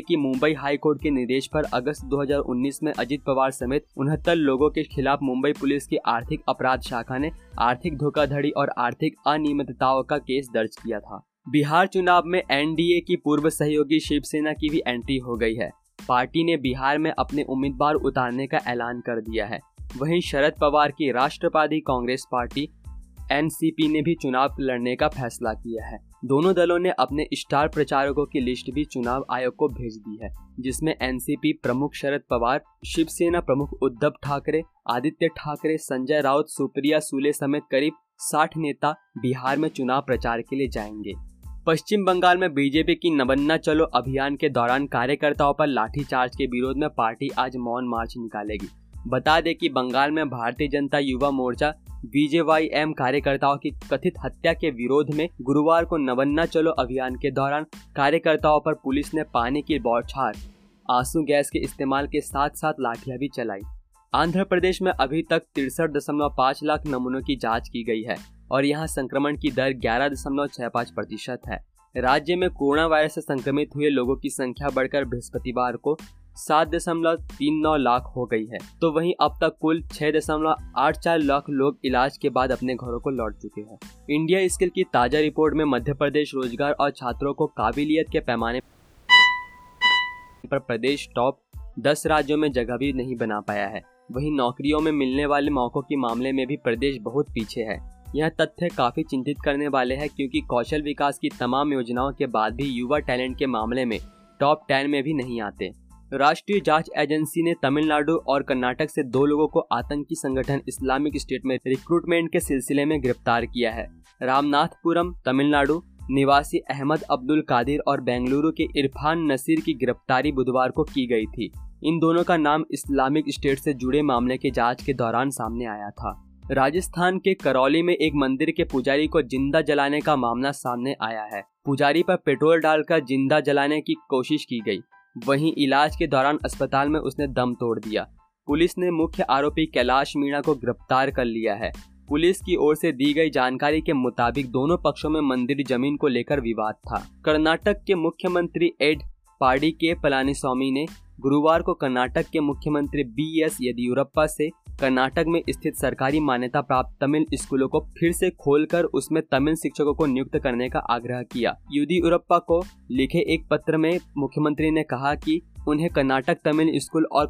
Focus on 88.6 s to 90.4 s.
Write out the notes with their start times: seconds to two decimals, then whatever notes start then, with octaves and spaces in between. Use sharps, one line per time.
89.10 B5
89.82 B5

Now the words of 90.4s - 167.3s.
पर प्रदेश टॉप दस राज्यों में जगह भी नहीं बना पाया है। वहीं नौकरियों में मिलने वाले मौकों के मामले में भी प्रदेश बहुत पीछे है। यह तथ्य काफ़ी चिंतित करने वाले है क्योंकि कौशल विकास की तमाम योजनाओं के बाद भी युवा टैलेंट के मामले में टॉप टेन में भी नहीं आते। राष्ट्रीय जाँच एजेंसी ने तमिलनाडु और कर्नाटक से दो लोगों को आतंकी संगठन इस्लामिक स्टेट में रिक्रूटमेंट के सिलसिले में गिरफ़्तार किया है। रामनाथपुरम, तमिलनाडु, निवासी अहमद अब्दुल कादिर और बेंगलुरु के इरफान नसीर की गिरफ्तारी बुधवार को की गई थी। इन दोनों का नाम इस्लामिक स्टेट से जुड़े मामले के जाँच के दौरान सामने आया था। राजस्थान के करौली में एक मंदिर के पुजारी को ज़िंदा जलाने का मामला सामने आया है। पुजारी पर पेट्रोल डालकर ज़िंदा जलाने की कोशिश की गई। वहीं इलाज के दौरान अस्पताल में उसने दम तोड़ दिया। पुलिस ने मुख्य आरोपी कैलाश मीणा को गिरफ़्तार कर लिया है। पुलिस की ओर से दी गई जानकारी के मुताबिक दोनों पक्षों में मंदिर ज़मीन को लेकर विवाद था। कर्नाटक के मुख्यमंत्री एड पार्डी के पलानी स्वामी ने गुरुवार को कर्नाटक के मुख्यमंत्री बी एस येदियुरप्पा से कर्नाटक में स्थित सरकारी मान्यता प्राप्त तमिल स्कूलों को फिर से खोलकर उसमें तमिल शिक्षकों को नियुक्त करने का आग्रह किया। युदियुरप्पा को लिखे एक पत्र में मुख्यमंत्री ने कहा कि उन्हें कर्नाटक तमिल स्कूल और